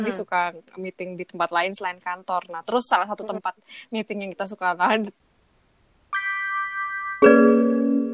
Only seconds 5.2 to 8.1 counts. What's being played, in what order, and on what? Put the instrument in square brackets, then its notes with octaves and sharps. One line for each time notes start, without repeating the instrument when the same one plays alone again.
[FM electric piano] D6 G6 B6
[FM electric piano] A#3 C#4 [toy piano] G#4 B4 D5